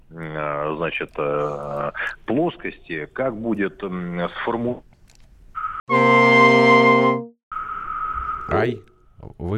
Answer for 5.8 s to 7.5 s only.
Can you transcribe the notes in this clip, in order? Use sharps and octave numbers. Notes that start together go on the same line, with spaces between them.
C3 A#3 C6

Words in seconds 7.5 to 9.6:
Ай, вы